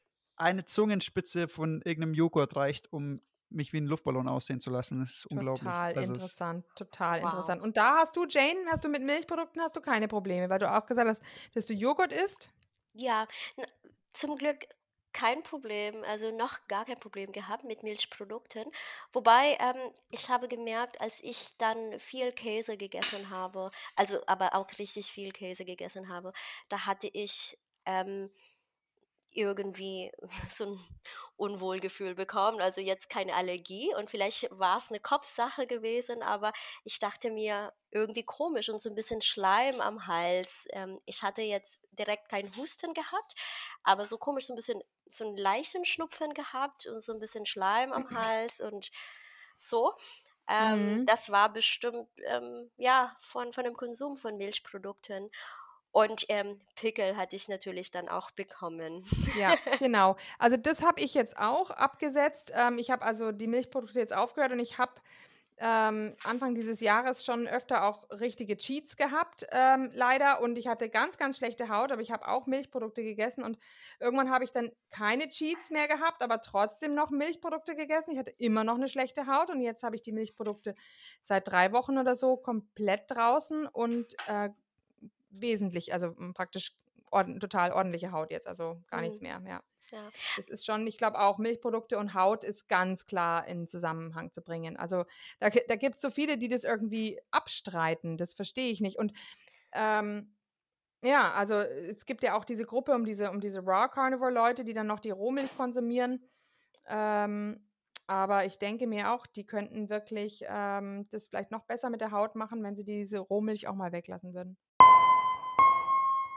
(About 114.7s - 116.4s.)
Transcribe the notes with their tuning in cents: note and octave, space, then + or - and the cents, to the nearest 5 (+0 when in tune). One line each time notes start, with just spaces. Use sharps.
C6 -45
C6 +45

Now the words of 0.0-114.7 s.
eine Zungenspitze von irgendeinem Joghurt reicht, um mich wie ein Luftballon aussehen zu lassen. Das ist unglaublich. Total Also, es- interessant, total Wow. interessant. Und da hast du, Jane, hast du mit Milchprodukten hast du keine Probleme, weil du auch gesagt hast, dass du Joghurt isst. Ja, zum Glück kein Problem, also noch gar kein Problem gehabt mit Milchprodukten. Wobei ähm, ich habe gemerkt, als ich dann viel Käse gegessen habe, also aber auch richtig viel Käse gegessen habe, da hatte ich ähm, irgendwie so ein Unwohlgefühl bekommen. Also jetzt keine Allergie und vielleicht war es eine Kopfsache gewesen, aber ich dachte mir irgendwie komisch und so ein bisschen Schleim am Hals. Ähm, ich hatte jetzt direkt keinen Husten gehabt, aber so komisch, so ein bisschen so einen leichten Schnupfen gehabt und so ein bisschen Schleim am Hals und so. Ähm, Mhm. das war bestimmt ähm, ja von, von dem Konsum von Milchprodukten. Und ähm, Pickel hatte ich natürlich dann auch bekommen. Ja, genau. Also das habe ich jetzt auch abgesetzt. Ähm, ich habe also die Milchprodukte jetzt aufgehört und ich habe ähm, Anfang dieses Jahres schon öfter auch richtige Cheats gehabt, ähm, leider. Und ich hatte ganz, ganz schlechte Haut, aber ich habe auch Milchprodukte gegessen und irgendwann habe ich dann keine Cheats mehr gehabt, aber trotzdem noch Milchprodukte gegessen. Ich hatte immer noch eine schlechte Haut und jetzt habe ich die Milchprodukte seit drei Wochen oder so komplett draußen und äh, wesentlich, also m, praktisch ord total ordentliche Haut jetzt, also gar nichts Mhm. mehr, ja. Ja. Es ist schon, ich glaube auch, Milchprodukte und Haut ist ganz klar in Zusammenhang zu bringen. Also da, da gibt es so viele, die das irgendwie abstreiten. Das verstehe ich nicht. Und ähm, ja, also es gibt ja auch diese Gruppe um diese, um diese Raw Carnivore-Leute, die dann noch die Rohmilch konsumieren. Ähm, aber ich denke mir auch, die könnten wirklich ähm, das vielleicht noch besser mit der Haut machen, wenn sie diese Rohmilch auch mal weglassen würden.